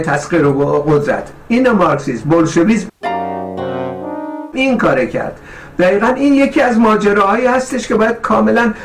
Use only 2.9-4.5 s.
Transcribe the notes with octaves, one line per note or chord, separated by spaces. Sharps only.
F#2 D#4 F#4 G4 D5 F5 A#5
C3 C4 F#4
D4 D#4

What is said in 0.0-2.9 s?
تسخیر قدرت. این مارکسیسم بولشویسم